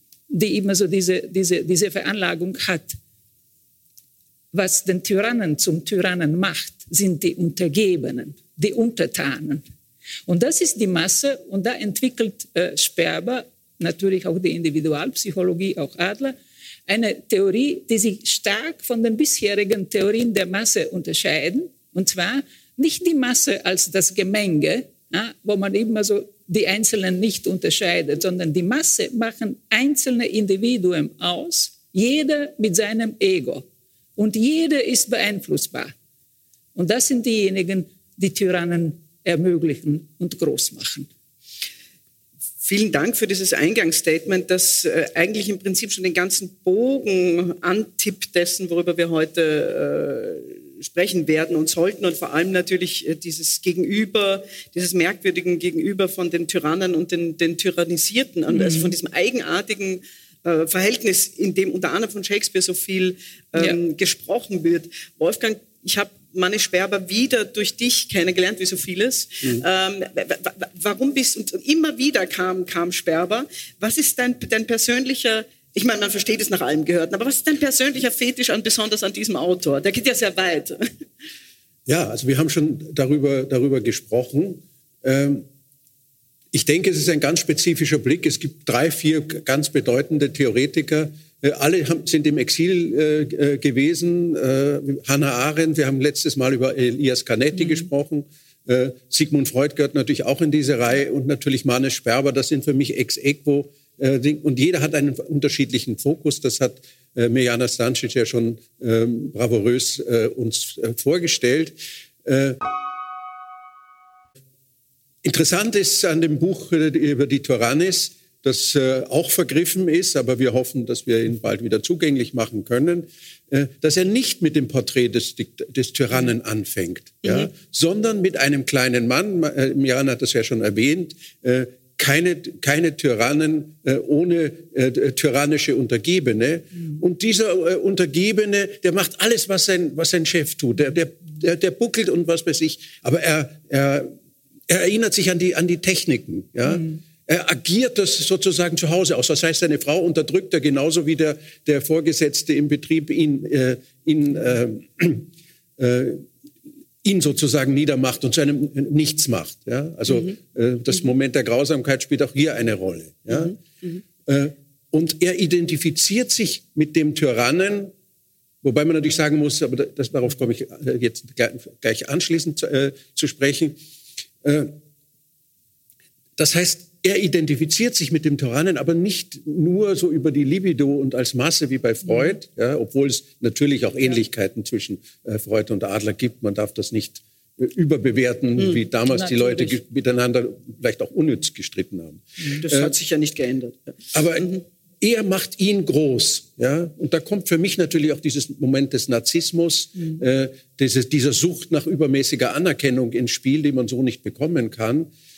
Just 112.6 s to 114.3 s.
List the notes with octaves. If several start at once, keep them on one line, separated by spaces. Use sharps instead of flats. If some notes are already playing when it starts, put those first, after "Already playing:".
F#5 C#6 D#6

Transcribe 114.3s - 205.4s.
interessant ist an dem Buch über die Tyrannis, das äh, auch vergriffen ist, aber wir hoffen, dass wir ihn bald wieder zugänglich machen können, äh, dass er nicht mit dem Porträt des, des Tyrannen anfängt, mhm. ja, sondern mit einem kleinen Mann, äh, Jan hat das ja schon erwähnt, äh, keine, keine Tyrannen äh, ohne äh, tyrannische Untergebene. Mhm. Und dieser äh, Untergebene, der macht alles, was sein, was sein Chef tut. Der, der, der, der buckelt und was weiß ich. Aber er, er, er erinnert sich an die, an die Techniken. Ja? Mhm. Er agiert das sozusagen zu Hause aus. Das heißt, seine Frau unterdrückt er genauso wie der, der Vorgesetzte im Betrieb ihn, äh, ihn, äh, äh, ihn sozusagen niedermacht und zu einem Nichts macht. Ja? Also mhm. äh, das mhm. Moment der Grausamkeit spielt auch hier eine Rolle. Ja? Mhm. mhm. Äh, und er identifiziert sich mit dem Tyrannen, wobei man natürlich sagen muss, aber das, darauf komme ich äh, jetzt gleich anschließend zu, äh, zu sprechen. Äh, das heißt, er identifiziert sich mit dem Tyrannen, aber nicht nur so über die Libido und als Masse wie bei Freud, mhm. ja, obwohl es natürlich auch Ähnlichkeiten zwischen äh, Freud und Adler gibt. Man darf das nicht äh, überbewerten, mhm. wie damals natürlich. die Leute miteinander vielleicht auch unnütz gestritten haben. Das äh, hat sich ja nicht geändert. Aber mhm. er macht ihn groß. Ja? Und da kommt für mich natürlich auch dieses Moment des Narzissmus, mhm. äh, dieses, dieser Sucht nach übermäßiger Anerkennung ins Spiel, die man so nicht bekommen kann.